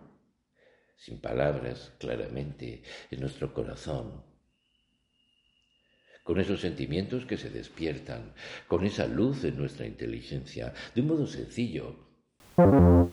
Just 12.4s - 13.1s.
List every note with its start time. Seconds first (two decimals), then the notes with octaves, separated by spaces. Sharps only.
12.58 F3
12.65 G2
12.72 C#3
12.79 F2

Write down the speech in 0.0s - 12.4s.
Sin palabras, claramente, en nuestro corazón, con esos sentimientos que se despiertan, con esa luz en nuestra inteligencia, de un modo sencillo.